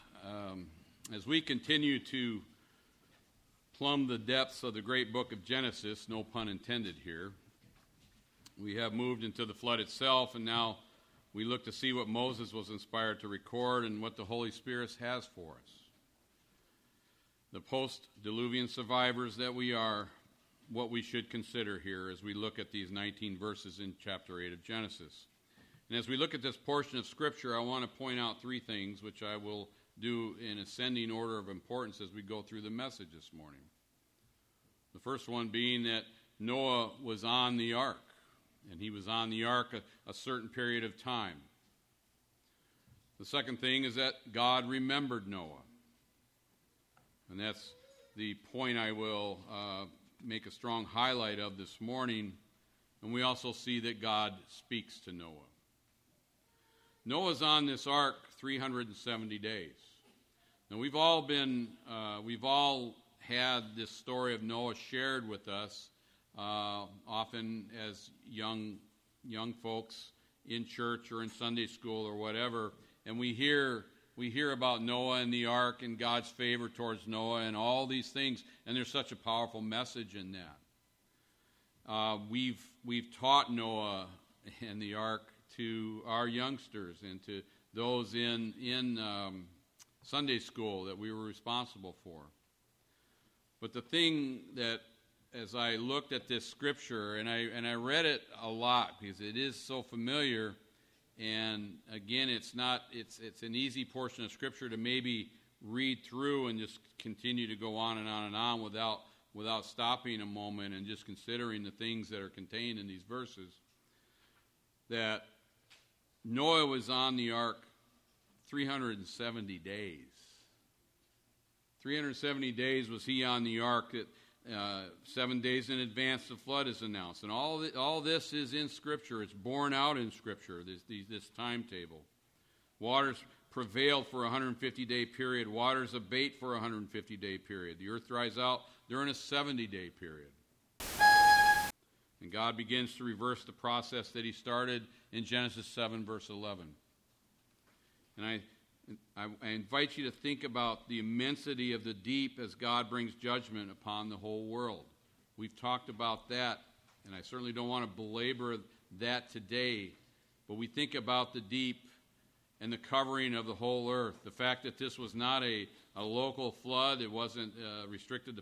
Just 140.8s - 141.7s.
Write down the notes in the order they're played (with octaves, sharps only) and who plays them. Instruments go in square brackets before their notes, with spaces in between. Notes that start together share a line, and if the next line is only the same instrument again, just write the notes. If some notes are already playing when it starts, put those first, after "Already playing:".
[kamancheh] G#5